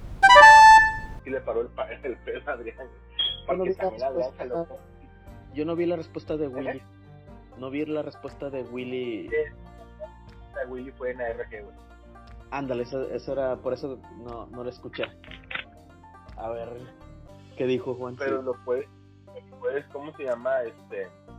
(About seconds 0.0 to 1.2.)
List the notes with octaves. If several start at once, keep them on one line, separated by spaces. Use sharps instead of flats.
G5
B5
D5
A5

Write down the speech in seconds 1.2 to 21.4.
sí le paró el, el pez a Adrián. Porque también Adrián se lo yo no vi la respuesta de Willy. No vi la respuesta de Willy. De Willy fue en ARG, güey. Ándale, eso, era, por eso no, no lo escuché. A ver, ¿qué dijo Juan? Pero lo puedes, puedes, ¿cómo se llama? Este,